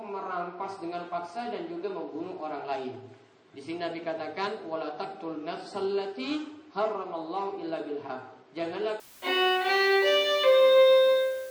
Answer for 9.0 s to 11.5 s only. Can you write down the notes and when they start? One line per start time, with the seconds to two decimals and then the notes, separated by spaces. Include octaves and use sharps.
9.23 F#4
9.63 G4
10.04 D5
10.44 C5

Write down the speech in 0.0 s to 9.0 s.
merampas dengan paksa dan juga membunuh orang lain. Di sini Nabi katakan wala taqtul nafsallati haramallahu illa bilhaq. Janganlah